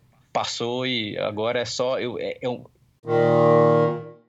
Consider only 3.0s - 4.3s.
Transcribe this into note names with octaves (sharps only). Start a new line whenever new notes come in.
A#2 D#3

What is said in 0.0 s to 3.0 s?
passou e agora é só. Eu, é, eu,